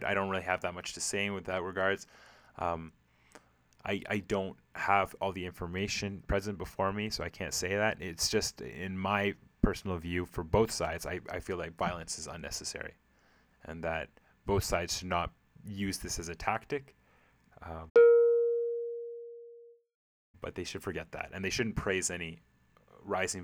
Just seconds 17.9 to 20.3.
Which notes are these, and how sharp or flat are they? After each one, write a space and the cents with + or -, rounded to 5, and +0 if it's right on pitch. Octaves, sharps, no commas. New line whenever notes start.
A#4 +15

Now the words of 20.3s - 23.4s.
but they should forget that. And they shouldn't praise any rising